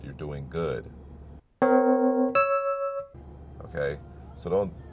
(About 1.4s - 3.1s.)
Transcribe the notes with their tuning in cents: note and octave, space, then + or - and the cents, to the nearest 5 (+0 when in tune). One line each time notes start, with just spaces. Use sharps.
C4 -40 A#4 +0 C#5 -25
C#5 +0 E6 +0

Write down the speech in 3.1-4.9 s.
Okay? So don't